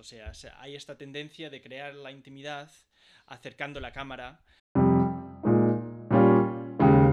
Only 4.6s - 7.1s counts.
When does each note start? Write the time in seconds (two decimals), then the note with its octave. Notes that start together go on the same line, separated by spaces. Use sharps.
4.75 F2 C3 G3
5.43 A#2 G#3 D#4
6.11 A#2 G3 C#4 F4
6.79 D#2 C#3 G#3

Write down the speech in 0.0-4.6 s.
O sea, se- hay esta tendencia de crear la intimidad acercando la cámara,